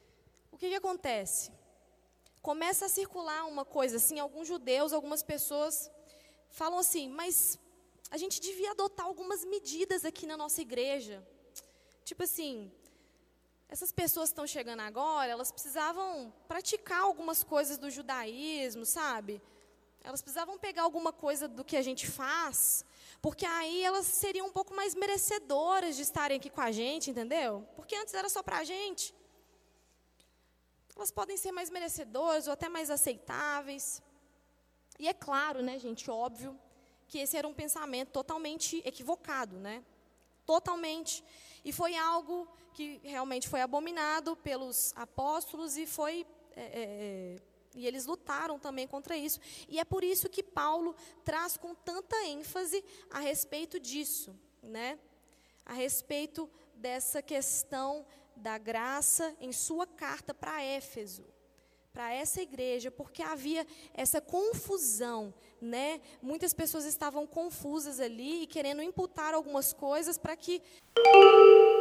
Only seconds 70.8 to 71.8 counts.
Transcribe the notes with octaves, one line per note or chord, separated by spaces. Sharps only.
A#4
G5
G4
A4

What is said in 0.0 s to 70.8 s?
o que, que acontece? Começa a circular uma coisa assim, alguns judeus, algumas pessoas falam assim, mas a gente devia adotar algumas medidas aqui na nossa igreja. Tipo assim, essas pessoas que estão chegando agora, elas precisavam praticar algumas coisas do judaísmo, sabe? Elas precisavam pegar alguma coisa do que a gente faz, porque aí elas seriam um pouco mais merecedoras de estarem aqui com a gente, entendeu? Porque antes era só para a gente elas podem ser mais merecedoras ou até mais aceitáveis. E é claro, né, gente, óbvio, que esse era um pensamento totalmente equivocado, né? Totalmente. E foi algo que realmente foi abominado pelos apóstolos e foi. É, é, é, e eles lutaram também contra isso. E é por isso que Paulo traz com tanta ênfase a respeito disso, né? A respeito dessa questão da graça em sua carta para Éfeso, para essa igreja, porque havia essa confusão, né? Muitas pessoas estavam confusas ali e querendo imputar algumas coisas para que